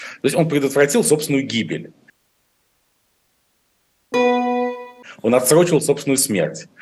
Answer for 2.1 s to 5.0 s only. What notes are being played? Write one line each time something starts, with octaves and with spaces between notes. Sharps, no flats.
B3 B4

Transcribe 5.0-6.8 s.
Он отсрочил собственную смерть.